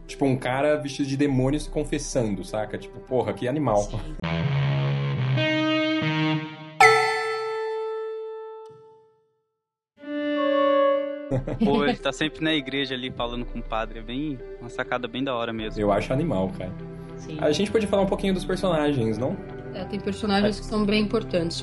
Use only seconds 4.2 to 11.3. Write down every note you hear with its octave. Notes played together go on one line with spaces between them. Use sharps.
E2
C#2
C2
D#4
D#3
A4 F#5 B6
D4
C#5